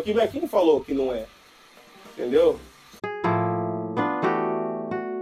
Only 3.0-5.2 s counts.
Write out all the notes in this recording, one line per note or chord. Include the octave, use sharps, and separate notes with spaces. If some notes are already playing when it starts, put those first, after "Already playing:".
G#4
A2 F3 A#3 E4
B3 D4 F4 B4
E3 A3 F#4 G4
F#4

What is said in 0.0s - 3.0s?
aqui, mas quem falou que não é? Entendeu?